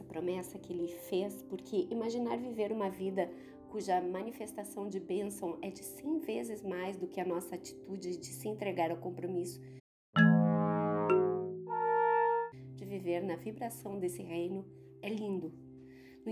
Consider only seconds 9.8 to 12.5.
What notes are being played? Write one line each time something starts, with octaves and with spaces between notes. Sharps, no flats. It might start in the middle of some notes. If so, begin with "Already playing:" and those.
G#2 E3 A3 G#6
F#4
A#4 A5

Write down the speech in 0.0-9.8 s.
promessa que ele fez, porque imaginar viver uma vida cuja manifestação de bênção é de cem vezes mais do que a nossa atitude de se entregar ao compromisso